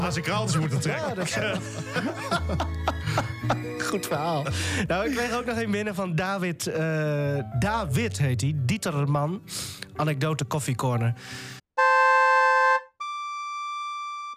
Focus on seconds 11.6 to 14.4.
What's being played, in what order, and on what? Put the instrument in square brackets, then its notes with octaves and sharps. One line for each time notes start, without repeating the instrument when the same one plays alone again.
[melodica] C5 A5
D6